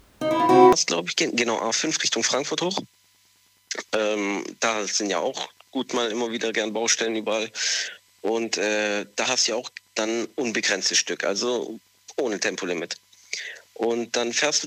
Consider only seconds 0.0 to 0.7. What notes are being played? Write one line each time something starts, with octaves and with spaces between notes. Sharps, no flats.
D#4
E4
F4
C4 E4 F#4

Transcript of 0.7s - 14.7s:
es, glaube ich, genau, A5 Richtung Frankfurt hoch. Ähm, da sind ja auch gut mal immer wieder gern Baustellen überall. Und äh, da hast du ja auch dann unbegrenztes Stück, also ohne Tempolimit. Und dann fährst du